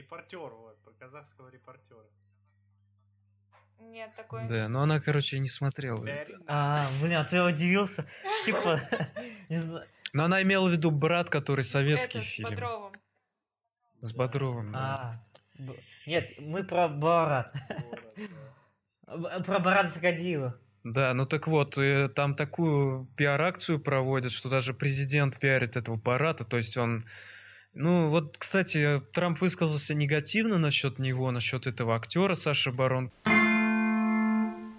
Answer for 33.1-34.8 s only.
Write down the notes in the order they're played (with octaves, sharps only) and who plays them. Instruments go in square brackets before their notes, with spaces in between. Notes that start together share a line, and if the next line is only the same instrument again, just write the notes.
[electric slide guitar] A3 F4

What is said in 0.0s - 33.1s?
репортер, вот, про казахского репортера. Нет, такой. Да, но она, короче, не смотрела. А, блин, а ты удивился. Типа, не знаю. Но она имела в виду брат, который советский фильм. С Бодровым. С Бодровым, да. А, нет, мы про Барат. Про Барата Сагадиева. Да, ну так вот, там такую пиар-акцию проводят, что даже президент пиарит этого Барата, то есть он... Ну, вот, кстати, Трамп высказался негативно насчет него, насчет этого актера Саши Барон